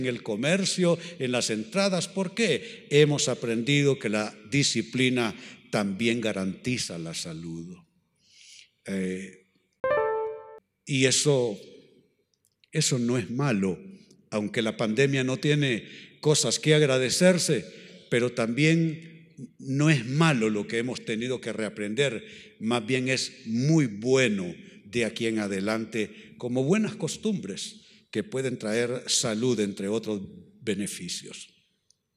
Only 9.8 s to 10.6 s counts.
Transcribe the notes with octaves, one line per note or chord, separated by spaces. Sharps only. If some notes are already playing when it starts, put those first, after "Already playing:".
C5
D5
A4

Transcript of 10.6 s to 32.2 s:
y eso, eso no es malo aunque la pandemia no tiene cosas que agradecerse, pero también no es malo lo que hemos tenido que reaprender, más bien es muy bueno de aquí en adelante como buenas costumbres que pueden traer salud, entre otros beneficios.